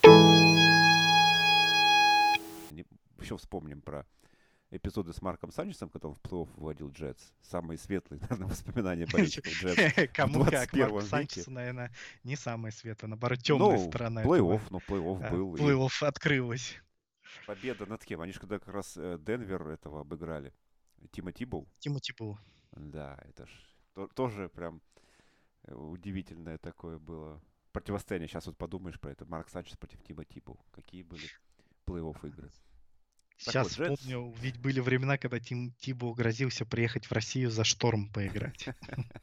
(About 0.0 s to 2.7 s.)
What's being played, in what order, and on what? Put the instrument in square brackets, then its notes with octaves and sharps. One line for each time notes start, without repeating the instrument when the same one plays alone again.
[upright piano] G#2 E3 B5 [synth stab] A4 [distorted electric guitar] G#5